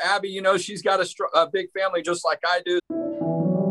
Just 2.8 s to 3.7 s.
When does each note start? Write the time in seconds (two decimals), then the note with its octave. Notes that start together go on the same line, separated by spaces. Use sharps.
2.90 E4
3.01 D4
3.21 E3
3.40 F#3
3.54 G3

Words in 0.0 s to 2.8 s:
Abby, you know, she's got a, str- a big family just like I do.